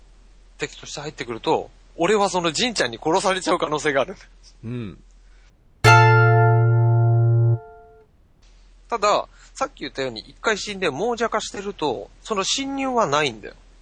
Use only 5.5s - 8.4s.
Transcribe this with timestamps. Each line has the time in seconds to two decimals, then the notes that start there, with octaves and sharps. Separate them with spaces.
5.84 A#2 A4 F5 A5